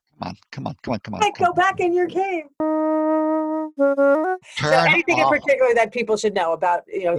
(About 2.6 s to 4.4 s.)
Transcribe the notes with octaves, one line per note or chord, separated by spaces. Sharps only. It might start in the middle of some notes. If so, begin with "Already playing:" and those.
Already playing: D#4
C#4
C#4
D#4
F#4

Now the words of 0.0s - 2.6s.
Come on, come on, come on, come on. Like, go back in your cave.